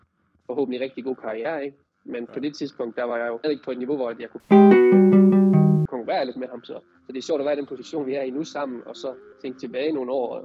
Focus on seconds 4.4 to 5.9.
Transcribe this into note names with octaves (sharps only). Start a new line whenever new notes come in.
G#3 G4
B3 F#4
G3
G3
G3
D#3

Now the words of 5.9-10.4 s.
konkurrere lidt med ham. Så, så det er sjovt at være i den position, vi er i nu sammen, og så tænke tilbage nogle år,